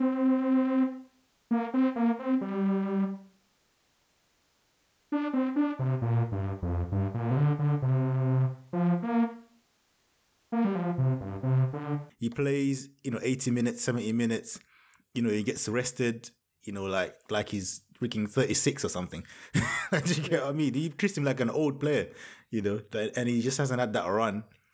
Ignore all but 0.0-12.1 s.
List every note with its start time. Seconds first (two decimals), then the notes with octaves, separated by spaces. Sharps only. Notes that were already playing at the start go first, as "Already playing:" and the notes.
Already playing: C4
1.51 A#3
1.74 C4
1.96 A#3
2.19 C4
2.41 G3
5.12 D4
5.34 C4
5.56 D4
5.79 C3
6.02 A#2
6.32 G2
6.62 F2
6.92 G2
7.14 A#2
7.31 C3
7.37 D3
7.59 D3
7.82 C3
8.73 F3
9.02 A#3
10.52 A#3
10.65 G3
10.75 F3
10.98 C3
11.21 G2
11.43 C3
11.73 D3